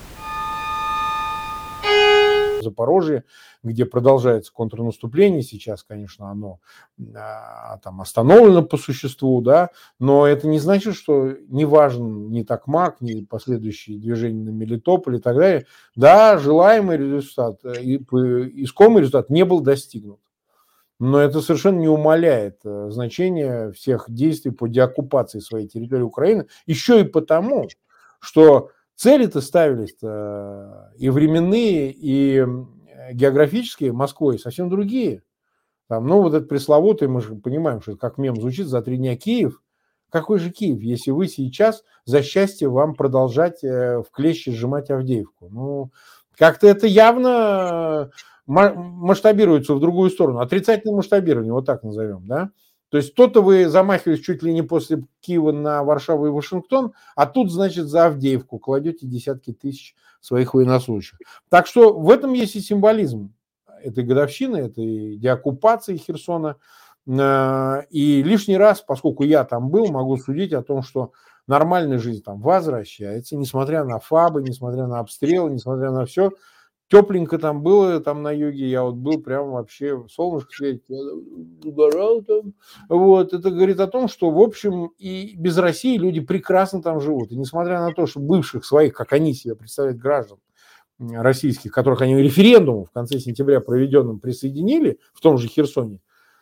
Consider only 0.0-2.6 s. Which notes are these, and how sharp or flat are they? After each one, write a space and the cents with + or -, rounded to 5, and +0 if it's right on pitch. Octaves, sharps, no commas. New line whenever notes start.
A5 +0 D#6 -25
G#4 +0 F#5 +45